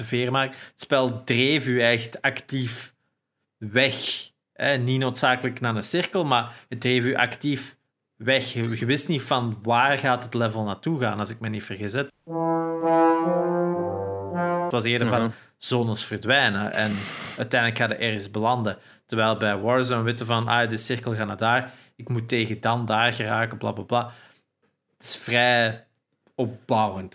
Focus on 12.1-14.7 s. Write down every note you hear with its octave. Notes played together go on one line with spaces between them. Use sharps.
E3
E3
F3
G2
F3